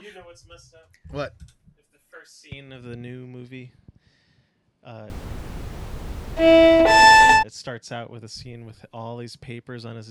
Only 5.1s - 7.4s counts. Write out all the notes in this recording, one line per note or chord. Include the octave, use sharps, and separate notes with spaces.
E4
A5